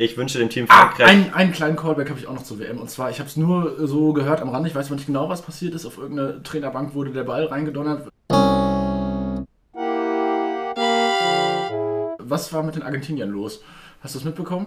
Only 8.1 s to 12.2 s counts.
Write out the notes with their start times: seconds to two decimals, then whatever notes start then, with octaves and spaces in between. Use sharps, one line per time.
8.30 C2 C#4
9.76 A#3 E4 G4 A#4 F#5
10.77 A#3 G4 F5 B5
11.21 D3 F3
11.70 A2 E4 G#4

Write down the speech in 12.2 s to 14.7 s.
Was war mit den Argentiniern los? Hast du es mitbekommen?